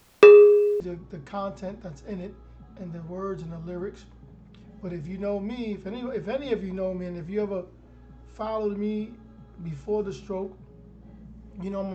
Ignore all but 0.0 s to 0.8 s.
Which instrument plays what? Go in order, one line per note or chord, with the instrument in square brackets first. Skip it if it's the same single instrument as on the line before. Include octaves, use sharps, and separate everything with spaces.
[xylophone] G#4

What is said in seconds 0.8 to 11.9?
the, the content that's in it and the words and the lyrics. But if you know me, if any if any of you know me, and if you ever followed me before the stroke, you know I'm a